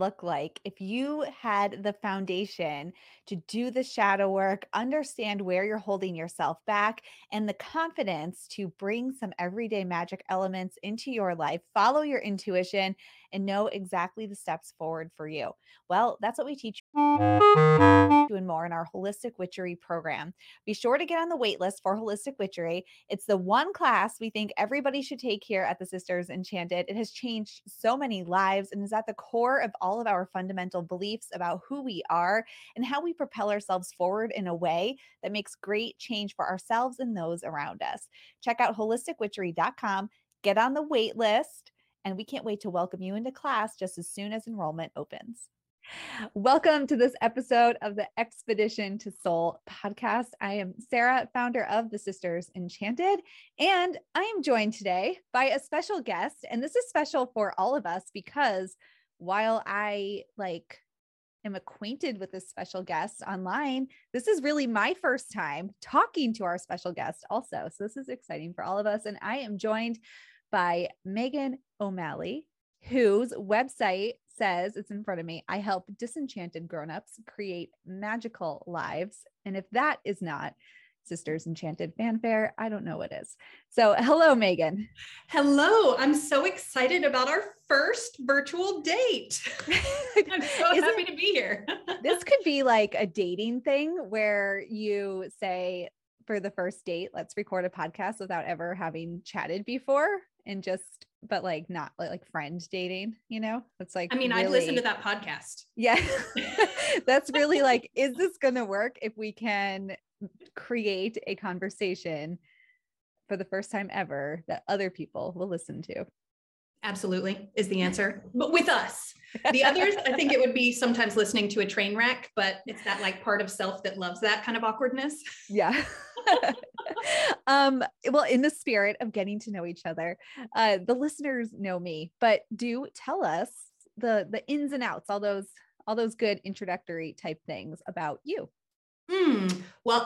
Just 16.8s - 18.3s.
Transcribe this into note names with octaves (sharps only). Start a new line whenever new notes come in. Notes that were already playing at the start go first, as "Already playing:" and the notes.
D4
G#2
G#4
D#3
G2
D4